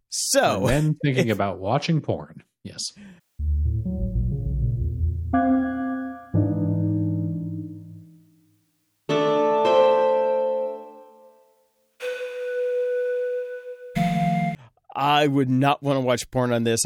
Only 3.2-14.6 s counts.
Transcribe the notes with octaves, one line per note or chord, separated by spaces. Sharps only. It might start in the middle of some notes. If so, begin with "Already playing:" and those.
D2
A2
F#3
A1
A#2
C#3
A#1
A#2
E2
C4 F5 D6 F#6 G#6
G#2 E3 D4 D#4
A3 D4 D5 E5
C5 E5 G5
B4
D#3 F3 A3 F5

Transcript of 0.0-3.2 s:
So then thinking about watching porn. Yes.